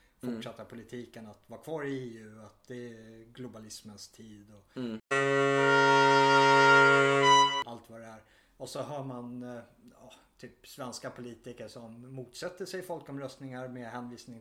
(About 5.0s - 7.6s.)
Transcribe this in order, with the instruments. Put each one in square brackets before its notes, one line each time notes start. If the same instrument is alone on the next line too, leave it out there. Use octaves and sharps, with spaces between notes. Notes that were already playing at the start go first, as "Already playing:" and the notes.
[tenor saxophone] C#3
[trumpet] A#4
B5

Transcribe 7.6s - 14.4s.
allt vad det är. Och så hör man eh, ja, typ svenska politiker som motsätter sig folkomröstningar med hänvisning